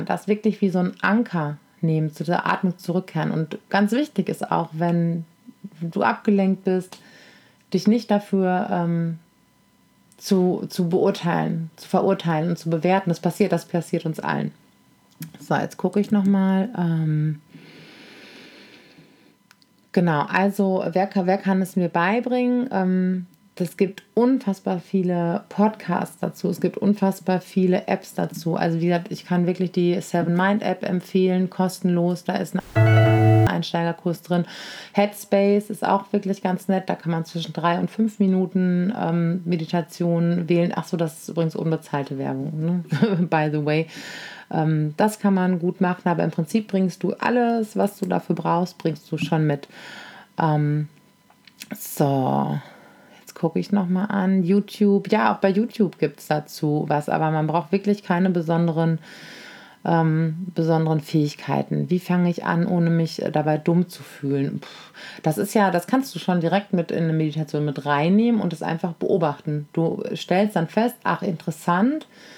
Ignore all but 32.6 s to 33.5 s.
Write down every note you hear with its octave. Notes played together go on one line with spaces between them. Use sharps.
A2 E5
F#5
E5
A2